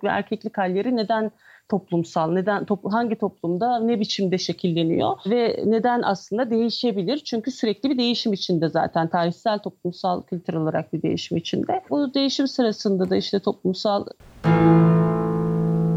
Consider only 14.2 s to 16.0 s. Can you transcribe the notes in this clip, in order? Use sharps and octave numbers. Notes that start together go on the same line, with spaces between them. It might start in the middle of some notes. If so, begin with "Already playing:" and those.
A1 E3 F4